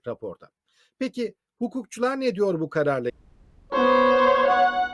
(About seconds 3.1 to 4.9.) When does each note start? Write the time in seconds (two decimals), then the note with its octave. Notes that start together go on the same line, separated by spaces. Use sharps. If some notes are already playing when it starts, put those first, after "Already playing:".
3.73 B3 C5 C#5
4.47 F#5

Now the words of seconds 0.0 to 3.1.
raporda. Peki Hukukçular ne diyor bu kararla